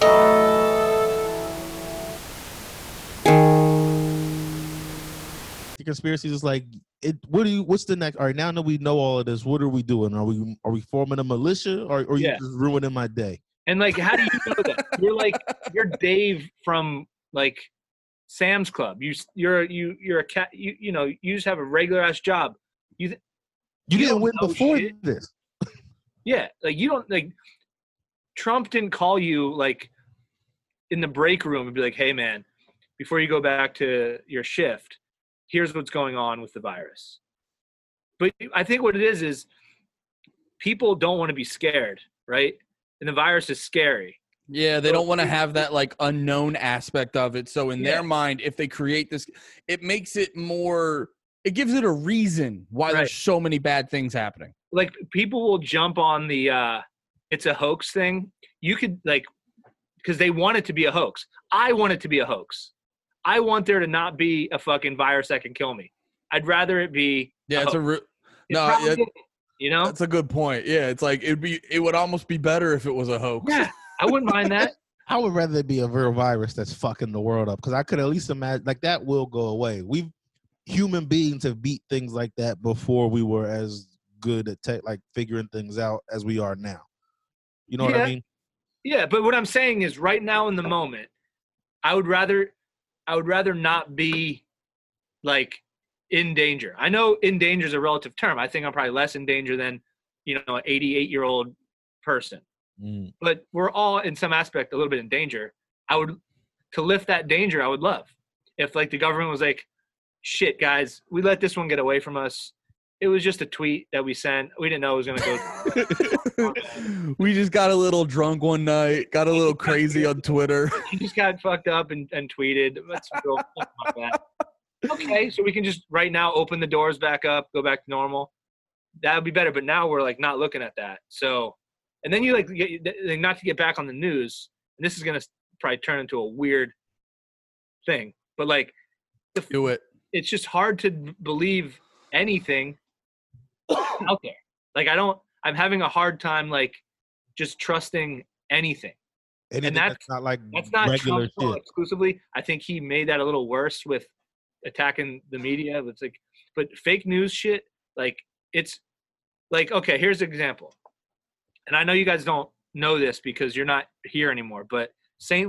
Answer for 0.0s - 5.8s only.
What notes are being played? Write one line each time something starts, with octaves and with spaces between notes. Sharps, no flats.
A2 E3 F#3 A4 D#5
D#3 G#4